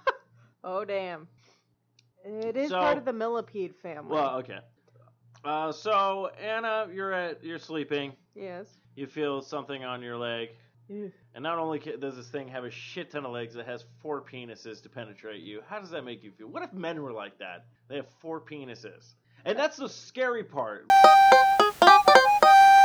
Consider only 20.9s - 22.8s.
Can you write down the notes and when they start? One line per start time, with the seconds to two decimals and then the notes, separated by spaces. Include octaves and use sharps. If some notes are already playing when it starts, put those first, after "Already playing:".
Already playing: G5
21.04 D#5
21.32 C5
21.60 G#4
21.82 F4
21.87 G4 G#5
22.05 D5 G5
22.15 C5
22.25 G#5
22.43 D#5 G5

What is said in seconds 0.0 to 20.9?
oh, damn. It is So- part of the millipede family. Well, okay. Uh, so Anna, you're at you're sleeping. yes. You feel something on your leg, Ew. and not only ca- does this thing have a shit ton of legs, it has four penises to penetrate you. How does that make you feel? What if men were like that? They have four penises, and that's the scary part.